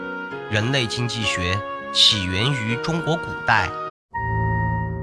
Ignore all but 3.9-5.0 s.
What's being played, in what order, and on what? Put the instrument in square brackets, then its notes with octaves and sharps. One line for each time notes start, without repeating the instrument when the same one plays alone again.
[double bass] A1 D#2 [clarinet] A#5